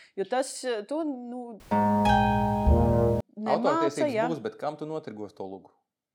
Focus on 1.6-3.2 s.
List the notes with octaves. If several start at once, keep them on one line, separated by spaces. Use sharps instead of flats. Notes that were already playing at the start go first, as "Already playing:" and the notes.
G#2
A#1 G5 G#5
D#2 A#2